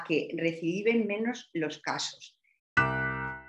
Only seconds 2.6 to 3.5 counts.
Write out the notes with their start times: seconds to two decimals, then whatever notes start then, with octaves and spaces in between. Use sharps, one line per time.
2.77 C2 D6 F#6 B6 E7